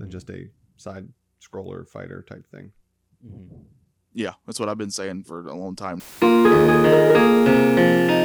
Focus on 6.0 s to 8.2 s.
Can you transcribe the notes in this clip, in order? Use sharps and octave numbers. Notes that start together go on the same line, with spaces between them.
A#3 F4
G#4
D#2
G#4
D#3
A#4
A#4
A#3 G#4
C3
F3
D#4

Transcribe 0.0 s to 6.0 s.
than just a side scroller fighter type thing. Mhm. Yeah, that's what I've been saying for a long time.